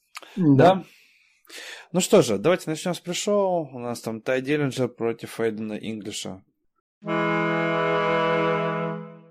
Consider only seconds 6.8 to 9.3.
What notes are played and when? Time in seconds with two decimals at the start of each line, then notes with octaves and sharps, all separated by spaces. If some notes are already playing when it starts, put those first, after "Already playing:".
7.04 E3 G#3